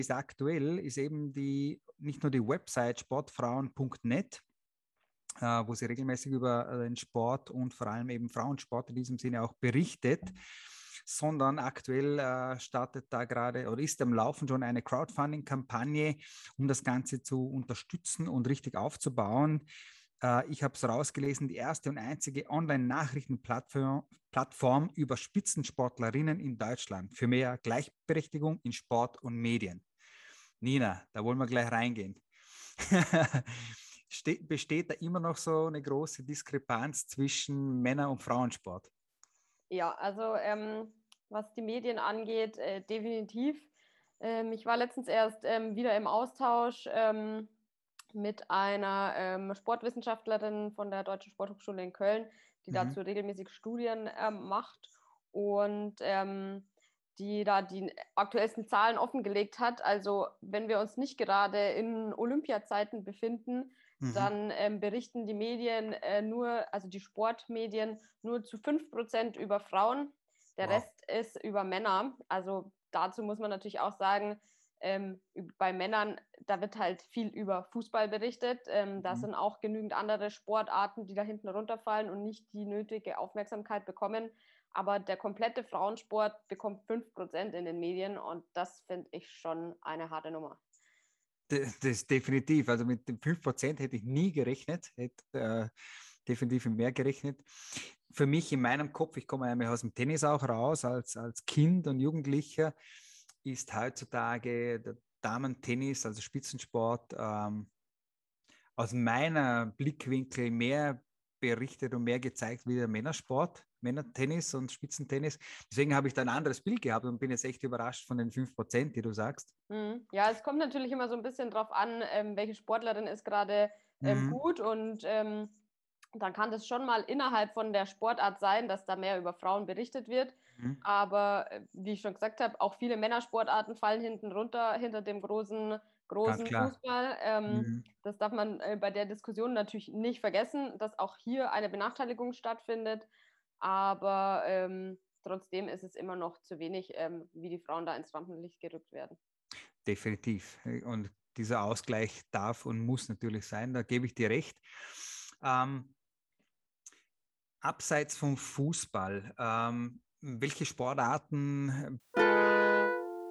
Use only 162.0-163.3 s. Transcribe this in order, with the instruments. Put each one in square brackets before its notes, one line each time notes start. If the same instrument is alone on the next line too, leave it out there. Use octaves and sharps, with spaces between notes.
[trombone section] G#3 [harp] F4 A4 [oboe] B4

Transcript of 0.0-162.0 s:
ist aktuell, ist eben die, nicht nur die Website sportfrauen.net, äh, wo sie regelmäßig über äh, den Sport und vor allem eben Frauensport in diesem Sinne auch berichtet sondern aktuell äh, startet da gerade oder ist am Laufen schon eine Crowdfunding-Kampagne, um das Ganze zu unterstützen und richtig aufzubauen. Äh, ich habe es rausgelesen, die erste und einzige Online-Nachrichtenplattform Plattform über Spitzensportlerinnen in Deutschland für mehr Gleichberechtigung in Sport und Medien. Nina, da wollen wir gleich reingehen. besteht da immer noch so eine große Diskrepanz zwischen Männer- und Frauensport? Ja, also ähm, was die Medien angeht, äh, definitiv. Ähm, ich war letztens erst ähm, wieder im Austausch ähm, mit einer ähm, Sportwissenschaftlerin von der Deutschen Sporthochschule in Köln, die mhm. dazu regelmäßig Studien ähm, macht und die da die aktuellsten Zahlen offengelegt hat. Also wenn wir uns nicht gerade in Olympiazeiten befinden, Mhm. Dann ähm, berichten die Medien äh, nur, also die Sportmedien, nur zu 5% über Frauen. Der wow. Rest ist über Männer. Also dazu muss man natürlich auch sagen, ähm, bei Männern, da wird halt viel über Fußball berichtet. Ähm, mhm. Da sind auch genügend andere Sportarten, die da hinten runterfallen und nicht die nötige Aufmerksamkeit bekommen. Aber der komplette Frauensport bekommt 5% in den Medien und das finde ich schon eine harte Nummer. Das, das definitiv. Also mit den 5% hätte ich nie gerechnet, hätte äh, definitiv mehr gerechnet. Für mich in meinem Kopf, ich komme ja aus dem Tennis auch raus, als, als Kind und Jugendlicher, ist heutzutage der Damen-Tennis, also Spitzensport, ähm, aus meiner Blickwinkel mehr berichtet und mehr gezeigt wie der Männersport, Männertennis und Spitzentennis. Deswegen habe ich da ein anderes Bild gehabt und bin jetzt echt überrascht von den 5%, die du sagst. Mhm. Ja, es kommt natürlich immer so ein bisschen drauf an, ähm, welche Sportlerin ist gerade ähm, mhm. gut und ähm, dann kann das schon mal innerhalb von der Sportart sein, dass da mehr über Frauen berichtet wird. Mhm. Aber äh, wie ich schon gesagt habe, auch viele Männersportarten fallen hinten runter hinter dem großen großen Fußball. Ähm, mhm. Das darf man äh, bei der Diskussion natürlich nicht vergessen, dass auch hier eine Benachteiligung stattfindet. Aber ähm, trotzdem ist es immer noch zu wenig, ähm, wie die Frauen da ins Rampenlicht gerückt werden. Definitiv. Und dieser Ausgleich darf und muss natürlich sein, da gebe ich dir recht. Ähm, abseits vom Fußball, ähm, welche Sportarten